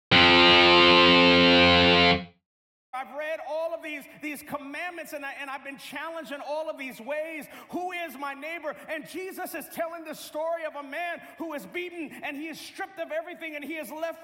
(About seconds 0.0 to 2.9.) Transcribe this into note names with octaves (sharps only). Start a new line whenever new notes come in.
F2 F3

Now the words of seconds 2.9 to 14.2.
I've read all of these, these commandments and, I, and I've been challenged in all of these ways. Who is my neighbor? And Jesus is telling the story of a man who is beaten and he is stripped of everything and he is left